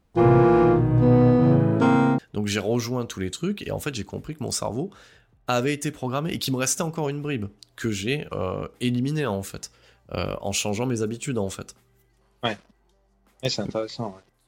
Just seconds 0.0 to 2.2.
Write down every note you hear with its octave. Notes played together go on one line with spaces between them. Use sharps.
A1 C3 E3 A#3 F4
A#1 B2 D#3
B3
A2 C#3 E3
A#3 C4